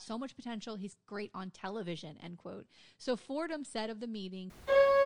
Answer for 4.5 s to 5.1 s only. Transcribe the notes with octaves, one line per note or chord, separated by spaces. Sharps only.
C#5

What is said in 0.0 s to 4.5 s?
so much potential. He's great on television." End quote. So Fordham said of the meeting,